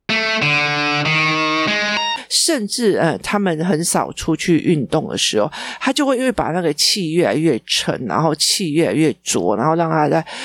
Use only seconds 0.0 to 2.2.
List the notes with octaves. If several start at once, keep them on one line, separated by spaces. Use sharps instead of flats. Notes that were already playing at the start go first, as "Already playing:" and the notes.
A3
D3
D#3
G#3
A#5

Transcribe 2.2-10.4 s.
甚至呃，他们很少出去运动的时候，他就会因为把那个气越来越沉，然后气越来越浊，然后让他在